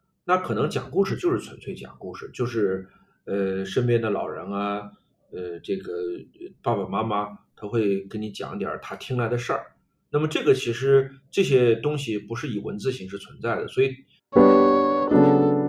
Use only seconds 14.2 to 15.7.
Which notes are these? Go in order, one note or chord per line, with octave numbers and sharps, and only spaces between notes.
G3 B3 D4 G4 B4 C#5
C#3 F#3 B3 D4 A4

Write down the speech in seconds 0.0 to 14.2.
那可能讲故事就是纯粹讲故事，就是呃身边的老人啊，呃这个爸爸妈妈他会跟你讲点他听来的事儿。那么这个其实这些东西不是以文字形式存在的，所以，